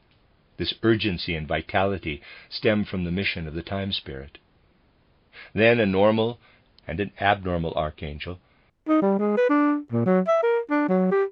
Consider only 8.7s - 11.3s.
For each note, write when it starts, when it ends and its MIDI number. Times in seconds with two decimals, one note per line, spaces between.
8.88 9.01 63
9.02 9.15 55
9.19 9.35 56
9.37 9.45 71
9.49 9.77 62
9.92 10.05 46
10.06 10.20 54
10.27 10.39 76
10.43 10.59 70
10.70 10.85 62
10.89 11.08 54
11.11 11.24 67